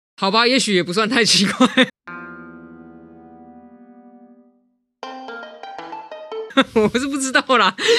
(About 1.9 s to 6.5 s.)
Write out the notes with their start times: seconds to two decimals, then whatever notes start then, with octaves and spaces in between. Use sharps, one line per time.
2.07 E2 F3 G3 A#3 B3
5.03 C4
5.28 A#3
5.43 D#5
5.63 G5
5.78 E3
5.92 A5
6.11 D#5
6.32 A4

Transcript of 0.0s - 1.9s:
好吧，也许也不算太奇怪，